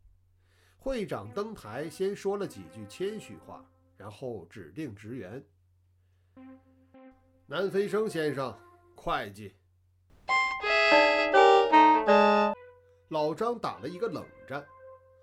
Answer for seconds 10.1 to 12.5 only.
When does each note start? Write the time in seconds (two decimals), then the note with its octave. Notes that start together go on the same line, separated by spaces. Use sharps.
10.29 G5 C6
10.62 G#4 E5
10.92 D4 D#4 D5
11.34 G4 A#4 C#5 G#5
11.72 A3 D#4
12.08 G#3 D5 A5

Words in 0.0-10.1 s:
会长登台，先说了几句谦虚话，然后指定职员：南飞生先生，会计。